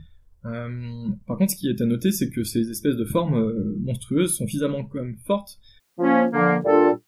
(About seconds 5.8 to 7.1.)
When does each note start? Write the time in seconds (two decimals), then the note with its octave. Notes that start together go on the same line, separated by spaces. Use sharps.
5.98 F3 A#3 C#4
6.30 D3 F3 A#3
6.62 A#2 G3 D4 F4 A4